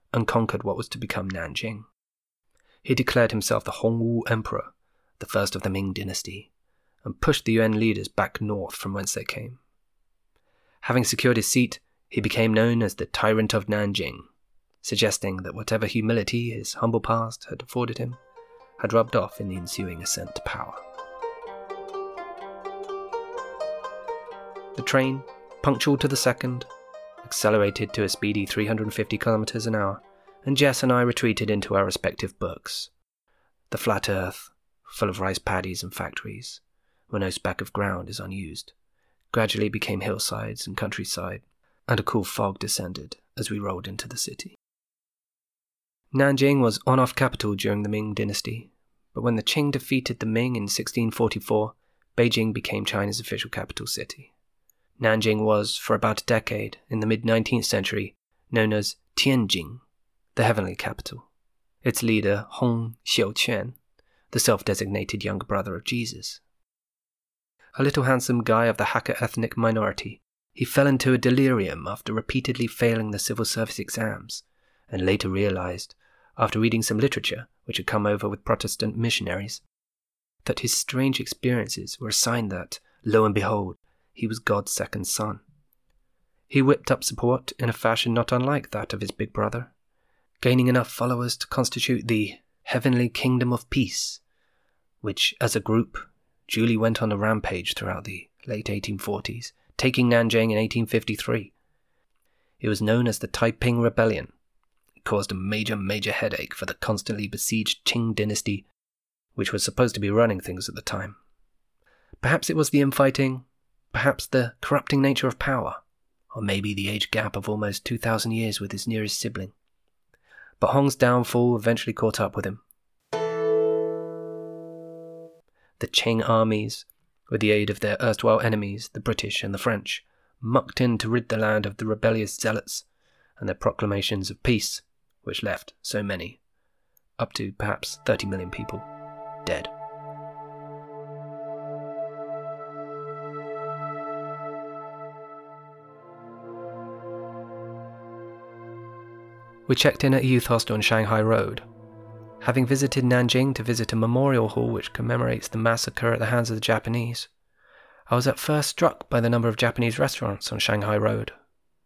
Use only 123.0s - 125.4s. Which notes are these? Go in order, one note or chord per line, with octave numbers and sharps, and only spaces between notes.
E3 A4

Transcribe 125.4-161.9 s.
The Qing armies, with the aid of their erstwhile enemies, the British and the French, mucked in to rid the land of the rebellious zealots and their proclamations of peace, which left so many, up to perhaps 30 million people, dead. We checked in at a youth hostel on Shanghai Road. Having visited Nanjing to visit a memorial hall which commemorates the massacre at the hands of the Japanese, I was at first struck by the number of Japanese restaurants on Shanghai Road.